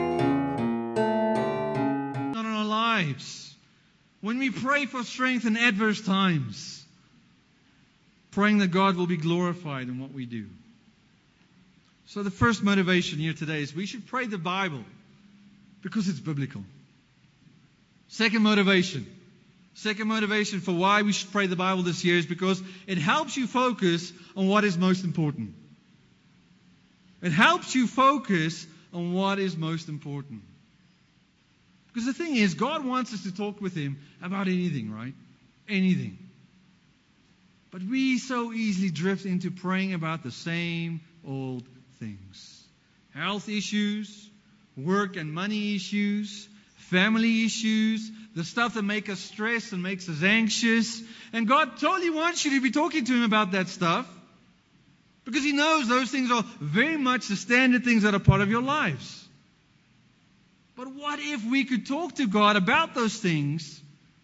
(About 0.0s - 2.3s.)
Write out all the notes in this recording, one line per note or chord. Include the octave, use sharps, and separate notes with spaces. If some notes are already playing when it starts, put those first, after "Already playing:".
Already playing: E2 F4
C#3
A#2
A3
D2 G4
C#3
C#3